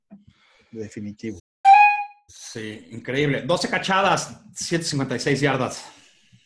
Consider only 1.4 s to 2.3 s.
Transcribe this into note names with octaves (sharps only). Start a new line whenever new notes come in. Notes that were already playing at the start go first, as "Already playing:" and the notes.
G5
G#5